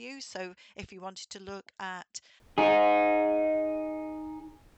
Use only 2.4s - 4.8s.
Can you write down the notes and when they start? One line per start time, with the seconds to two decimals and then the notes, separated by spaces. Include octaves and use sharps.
2.58 D#4 G#4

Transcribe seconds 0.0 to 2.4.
you. So if you wanted to look at